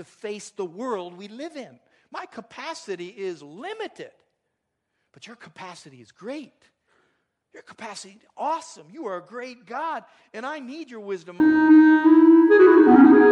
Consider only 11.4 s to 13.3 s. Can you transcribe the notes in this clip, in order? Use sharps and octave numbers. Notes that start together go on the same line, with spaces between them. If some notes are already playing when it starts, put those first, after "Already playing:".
Already playing: D#4
D#4
E4
G#4
F#4
E4
D#4
B3
C#4
D#4
G#4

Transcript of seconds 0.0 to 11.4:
to face the world we live in. My capacity is limited, but your capacity is great. Your capacity, awesome. You are a great God. And I need your wisdom.